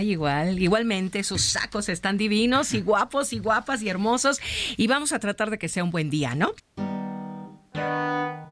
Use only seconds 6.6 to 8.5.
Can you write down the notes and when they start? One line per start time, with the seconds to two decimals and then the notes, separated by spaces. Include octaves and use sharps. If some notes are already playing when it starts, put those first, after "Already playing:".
6.77 D#3 G3 B3
7.75 D#3 B3 D4 D5 D#5